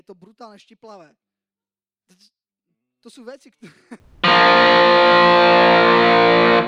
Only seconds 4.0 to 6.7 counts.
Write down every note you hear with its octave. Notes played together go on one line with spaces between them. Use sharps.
F3 A#3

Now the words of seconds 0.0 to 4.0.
to brutálne štiplavé. To, to sú veci,